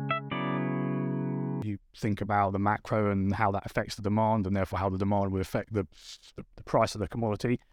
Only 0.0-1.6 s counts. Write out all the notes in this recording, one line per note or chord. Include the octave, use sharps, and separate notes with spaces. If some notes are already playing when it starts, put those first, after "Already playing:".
Already playing: C#3 G#3
E5
C#3 F#3 B3 E4 D5